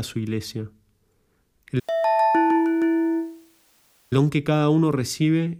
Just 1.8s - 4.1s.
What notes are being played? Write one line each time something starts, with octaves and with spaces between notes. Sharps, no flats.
E5
A5
A5
E4
E4
E4
E4